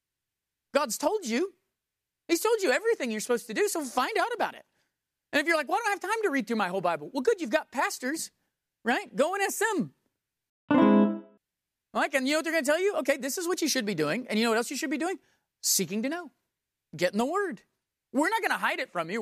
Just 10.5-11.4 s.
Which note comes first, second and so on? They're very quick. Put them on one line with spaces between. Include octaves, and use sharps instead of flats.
D4 C4 E4 G#3